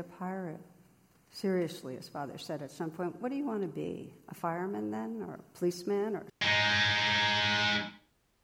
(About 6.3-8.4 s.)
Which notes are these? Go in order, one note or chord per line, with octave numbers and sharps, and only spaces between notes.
G#3 D#4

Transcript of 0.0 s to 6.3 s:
pirate. Seriously, his father said at some point, What do you want to be? A fireman then? Or a policeman? Or a